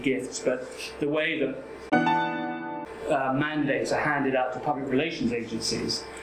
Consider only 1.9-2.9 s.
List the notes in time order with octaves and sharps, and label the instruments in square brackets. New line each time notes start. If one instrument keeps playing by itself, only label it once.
[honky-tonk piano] E3 B3 D4 F#5
A5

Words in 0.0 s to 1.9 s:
gifts, but the way that